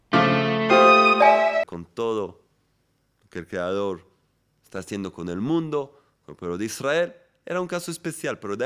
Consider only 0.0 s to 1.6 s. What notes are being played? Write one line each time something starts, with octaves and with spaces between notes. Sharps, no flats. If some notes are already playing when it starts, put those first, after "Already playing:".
C#3 F3 A3 D6
F4 G4 C5 D#6
D5 E5 G#5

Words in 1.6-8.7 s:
con todo que el Creador está haciendo con el mundo, con el pueblo de Israel, era un caso especial, pero de